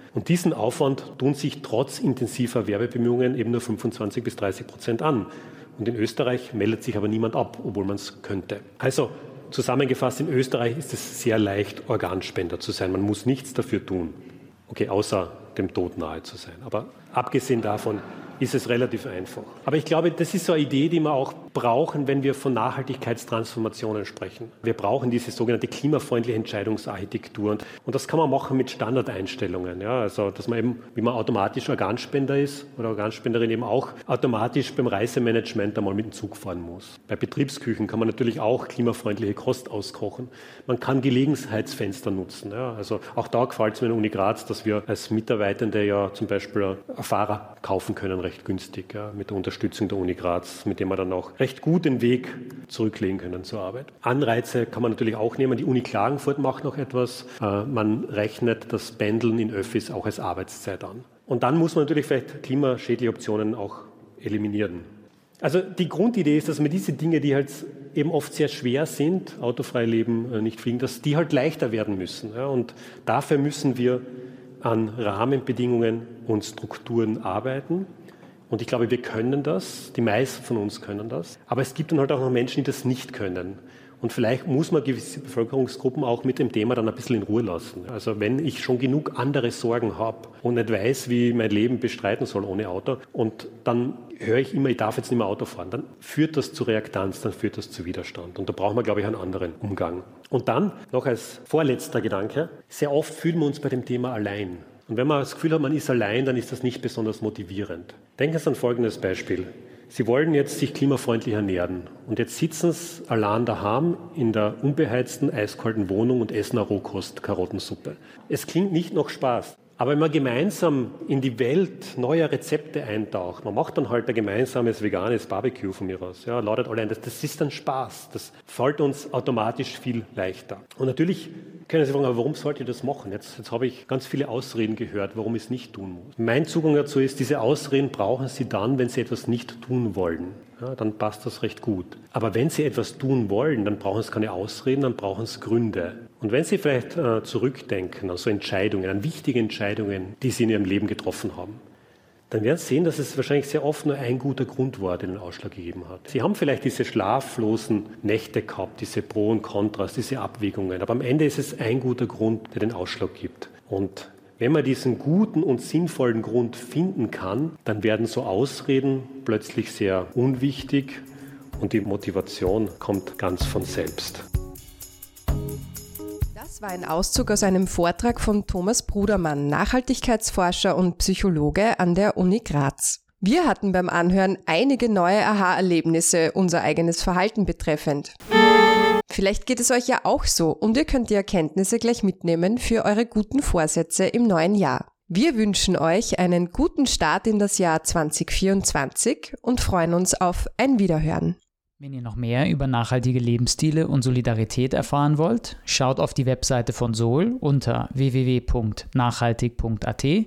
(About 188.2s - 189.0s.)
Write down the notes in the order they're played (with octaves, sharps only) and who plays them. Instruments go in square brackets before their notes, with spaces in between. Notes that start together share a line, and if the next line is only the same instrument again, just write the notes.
[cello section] G3 A#3 G#4 [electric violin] A4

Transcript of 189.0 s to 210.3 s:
Vielleicht geht es euch ja auch so und ihr könnt die Erkenntnisse gleich mitnehmen für eure guten Vorsätze im neuen Jahr. Wir wünschen euch einen guten Start in das Jahr 2024 und freuen uns auf ein Wiederhören. Wenn ihr noch mehr über nachhaltige Lebensstile und Solidarität erfahren wollt, schaut auf die Webseite von Sol unter www.nachhaltig.at